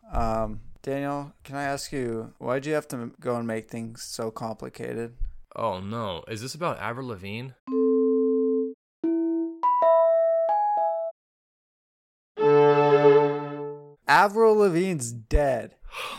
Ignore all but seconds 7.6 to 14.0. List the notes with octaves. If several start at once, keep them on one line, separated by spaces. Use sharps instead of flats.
C4 A4
E4
B5
E5
G#5
E5
D3 A4